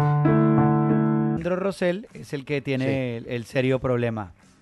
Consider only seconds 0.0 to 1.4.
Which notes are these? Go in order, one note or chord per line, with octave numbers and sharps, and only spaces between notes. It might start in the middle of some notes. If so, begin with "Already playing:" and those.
Already playing: D3
A3 E4
D3
A3 E4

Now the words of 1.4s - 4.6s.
Sandro Rosell es el que tiene Sí. el, el serio problema.